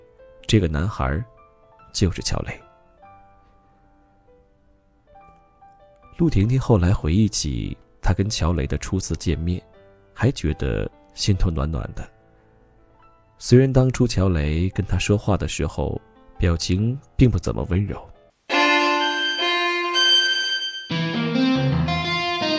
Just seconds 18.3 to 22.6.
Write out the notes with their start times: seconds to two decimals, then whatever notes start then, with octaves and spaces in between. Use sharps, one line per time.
18.50 D4 F4
19.00 G6
19.39 F4
19.94 G6
20.91 E3
21.14 A#3
21.35 C4
21.55 C#2
21.72 E2
21.88 F4
22.05 F4
22.42 D#4